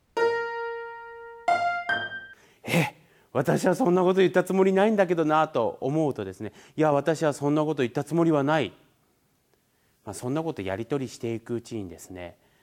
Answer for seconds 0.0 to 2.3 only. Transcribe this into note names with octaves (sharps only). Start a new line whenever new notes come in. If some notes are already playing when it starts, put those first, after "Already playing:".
A#4
F5
G6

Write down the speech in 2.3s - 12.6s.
え私はそんなこと言ったつもりないんだけどなと思うとですねいや私はそんなこと言ったつもりはない、まあ、そんなことやり取りしていくうちにですね